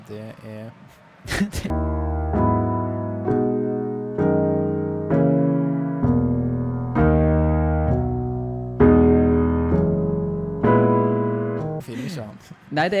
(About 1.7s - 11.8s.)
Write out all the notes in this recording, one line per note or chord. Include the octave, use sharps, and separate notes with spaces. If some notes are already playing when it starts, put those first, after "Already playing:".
Already playing: D#2 D#3 A#3 E4
G#2 F#3 B3 E4
B2 G#3 D#4 F#4
F#2 D#3 G#3 D#4 A#4
C#3 E3 A#3 C#4
E1 E2 B2 A#3
D#2 D#3 A#3 D#4
B1 B2 F#3
E2 B2 G#3 D#4 G#4
F#1 F#2 E3 G#3 C#4
A#2 G#3 B3 E4 B4
D#3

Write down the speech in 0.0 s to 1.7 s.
det er det